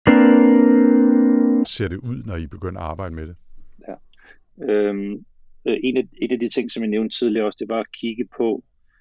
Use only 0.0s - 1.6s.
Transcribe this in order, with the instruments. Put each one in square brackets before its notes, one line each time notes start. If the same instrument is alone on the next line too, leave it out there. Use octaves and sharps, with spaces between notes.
[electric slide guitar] A#3 C4 D4 A#4 B4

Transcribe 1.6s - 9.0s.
ser det ud, når I begynder at arbejde med det? Ja. Øhm, Øh, en, af, en af de ting, som jeg nævnte tidligere også, det var at kigge på